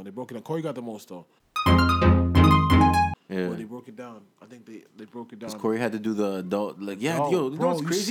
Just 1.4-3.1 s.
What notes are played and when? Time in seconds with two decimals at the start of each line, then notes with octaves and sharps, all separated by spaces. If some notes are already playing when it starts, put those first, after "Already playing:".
1.56 D#6
1.66 F2 F3 G#3 C6
1.79 F6
1.89 D#6
2.02 F2 F3 G#3
2.35 F2 D#3 G#3 C6
2.44 D#6
2.51 C6
2.70 F2 D#3 G#3 C6
2.81 G#5
2.93 G#5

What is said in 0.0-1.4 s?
They broke it down. Corey got the most though.